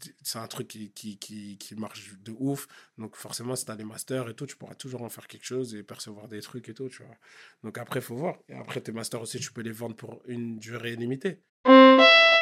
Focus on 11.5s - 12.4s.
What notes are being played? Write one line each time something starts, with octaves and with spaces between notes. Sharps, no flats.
C4
E5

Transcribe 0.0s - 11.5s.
un truc qui, qui, qui, qui marche de ouf. Donc forcément, si tu as les masters et tout, tu pourras toujours en faire quelque chose et percevoir des trucs et tout, tu vois. Donc après, il faut voir. Et après, tes masters aussi, tu peux les vendre pour une durée limitée.